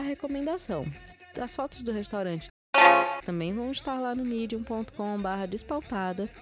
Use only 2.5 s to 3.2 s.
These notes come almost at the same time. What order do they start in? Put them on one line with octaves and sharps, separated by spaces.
C#4 A3 F3 C#3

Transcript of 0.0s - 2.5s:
recomendação. As fotos do restaurante